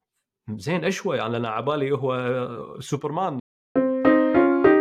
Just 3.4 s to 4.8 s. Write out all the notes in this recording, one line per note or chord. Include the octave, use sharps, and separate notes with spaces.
C4
C4 D#4
C#4 F4
D#4 G4